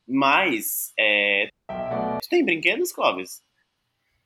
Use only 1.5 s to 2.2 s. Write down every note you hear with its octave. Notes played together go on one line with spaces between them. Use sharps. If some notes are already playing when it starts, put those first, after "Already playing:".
B1 E5 G5
B2 F#3 A3 D5 F#5